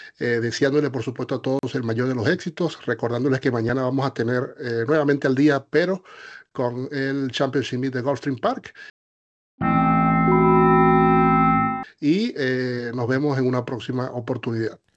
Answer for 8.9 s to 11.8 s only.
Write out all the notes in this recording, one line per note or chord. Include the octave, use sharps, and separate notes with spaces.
A1 C4
F#4 B5